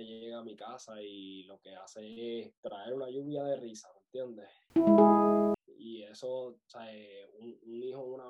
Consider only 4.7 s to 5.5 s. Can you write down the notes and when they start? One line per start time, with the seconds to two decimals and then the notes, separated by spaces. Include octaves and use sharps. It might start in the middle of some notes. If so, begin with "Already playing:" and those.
4.76 E4
4.87 G#3
4.98 G#4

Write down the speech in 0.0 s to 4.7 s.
llega a mi casa y lo que hace es traer una lluvia de risa, ¿me entiendes?